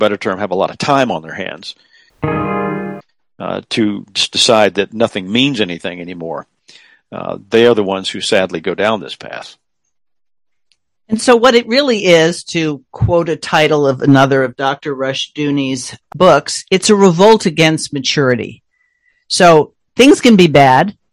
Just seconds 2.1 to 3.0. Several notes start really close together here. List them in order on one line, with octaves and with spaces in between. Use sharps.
D#3 G#4 G3 F4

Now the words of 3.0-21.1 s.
uh, to decide that nothing means anything anymore, uh, they are the ones who sadly go down this path. And so what it really is, to quote a title of another of Dr. Rushdoony's books, it's a revolt against maturity. So things can be bad,